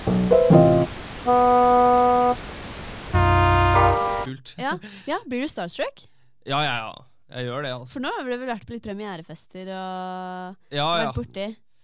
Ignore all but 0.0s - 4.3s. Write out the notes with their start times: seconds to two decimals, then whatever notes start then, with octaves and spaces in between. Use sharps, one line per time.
0.07 B1
0.31 B4 C5 E5
0.50 A1 C3 C4 F4 D#5
1.27 B3
3.14 B1 F#2 D#4 F4
3.74 G3 A#4 F5